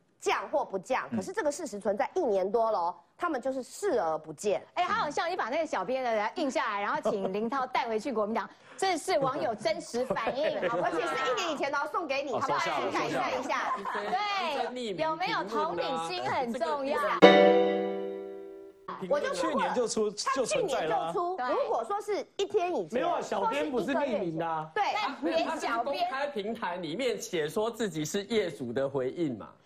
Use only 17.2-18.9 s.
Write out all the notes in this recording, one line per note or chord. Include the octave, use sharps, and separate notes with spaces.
G3 E4 B4 D5 F#5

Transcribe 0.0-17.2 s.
降或不降，可是这个事实存在一年多了。他们就是视而不见，哎，好像你把那个小编的印下来，然后请林涛带回去国民党，这是网友真实反应， 而且是一年以前的，送给你，好不好？改善一下，对，有没有同理心很重要。